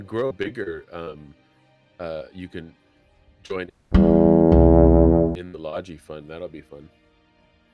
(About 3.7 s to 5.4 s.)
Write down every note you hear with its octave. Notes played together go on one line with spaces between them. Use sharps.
E2 G3
C2